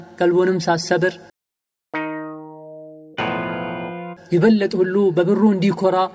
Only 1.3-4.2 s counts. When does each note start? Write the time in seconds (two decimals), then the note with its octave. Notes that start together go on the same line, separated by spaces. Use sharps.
1.94 D#3 D#4
3.18 B1 E2 A2 F3 F4 B4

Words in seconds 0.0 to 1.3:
ቀልቦንም ሳትሰብር